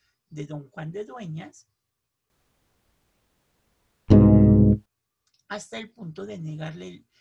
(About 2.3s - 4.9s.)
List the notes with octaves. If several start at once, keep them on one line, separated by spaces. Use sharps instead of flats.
C2 G#2 B2 G#3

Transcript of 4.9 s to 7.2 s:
hasta el punto de negarle